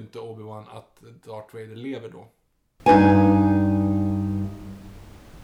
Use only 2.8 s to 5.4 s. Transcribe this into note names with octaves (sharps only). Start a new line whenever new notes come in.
G2 D#4 B4 G#5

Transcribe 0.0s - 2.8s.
inte Obi-Wan att Darth Vader lever då.